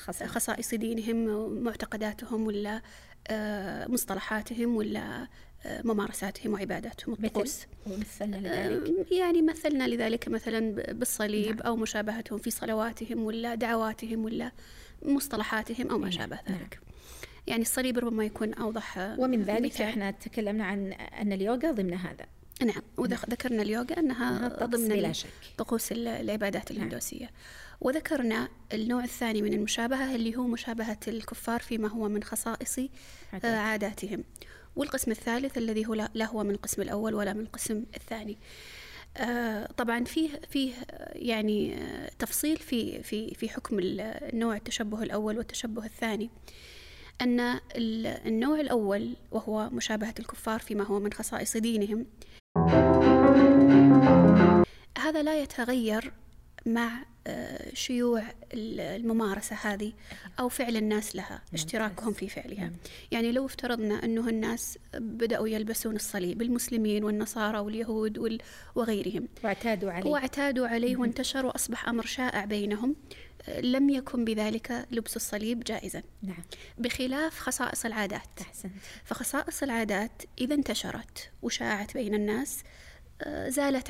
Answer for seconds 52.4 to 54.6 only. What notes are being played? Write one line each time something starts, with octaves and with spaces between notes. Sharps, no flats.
E2
C3
E4
C4
C#4
C#4
C#3
C#3
C4
F2
G#3
F3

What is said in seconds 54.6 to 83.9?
هذا لا يتغير مع شيوع الممارسة هذه أو فعل الناس لها اشتراكهم في فعلها. يعني لو افترضنا أنه الناس بدأوا يلبسون الصليب المسلمين والنصارى واليهود وغيرهم. واعتادوا عليه. واعتادوا عليه وانتشر وأصبح أمر شائع بينهم. لم يكن بذلك لبس الصليب جائزا. نعم. بخلاف خصائص العادات. فخصائص العادات إذا انتشرت وشاعت بين الناس زالت